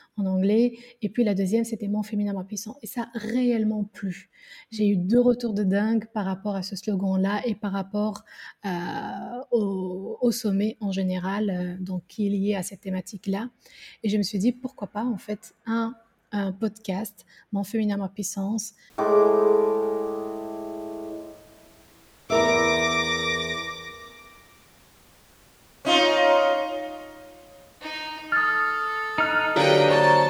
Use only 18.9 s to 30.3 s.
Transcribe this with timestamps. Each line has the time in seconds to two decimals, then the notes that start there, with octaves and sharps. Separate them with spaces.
18.98 A2 G#3 D6
22.30 E2 A#4 E5 D6 A#6
25.85 C#4 D#4 F4
27.81 D#4
28.32 A4 D#6 F6 A6
29.18 D#4 F6 F#6
29.56 D3 F#3 A#3 G4 B4 D#5 G5
29.89 C5 A5 A#5 C#6